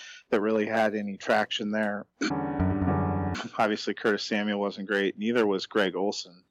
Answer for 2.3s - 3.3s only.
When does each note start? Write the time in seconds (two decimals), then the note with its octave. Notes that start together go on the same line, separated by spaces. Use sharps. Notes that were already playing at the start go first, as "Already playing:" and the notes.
Already playing: E2 D3 G3 C#4
2.60 F#2
2.70 G2
2.82 F#2
2.87 E2 D3 G3 C#4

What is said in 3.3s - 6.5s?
Obviously, Curtis Samuel wasn't great. Neither was Greg Olsen.